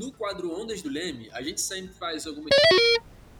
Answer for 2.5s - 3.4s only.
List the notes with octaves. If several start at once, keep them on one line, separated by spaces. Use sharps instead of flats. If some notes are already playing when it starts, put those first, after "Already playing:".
C#5
D5
E5
F#4
A#4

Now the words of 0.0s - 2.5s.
No quadro Ondas do Leme, a gente sempre faz alguma